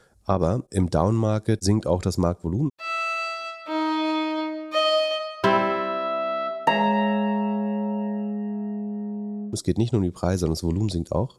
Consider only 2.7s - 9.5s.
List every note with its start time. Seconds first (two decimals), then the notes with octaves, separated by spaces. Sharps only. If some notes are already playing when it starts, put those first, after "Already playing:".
2.81 E5
3.67 D#4
4.73 D#5
5.44 G3 C4 E4 E5
6.67 G#3 G#4 C#5 E5 F5 A#5